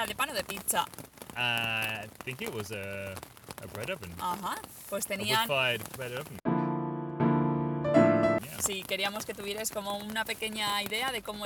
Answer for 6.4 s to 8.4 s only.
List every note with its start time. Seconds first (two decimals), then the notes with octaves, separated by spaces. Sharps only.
6.45 D3 F3 A#3 E4
7.20 D3 F3 A#3 E4
7.84 D5
7.94 A2 F3 A#3 D4 F4 E5
8.23 E5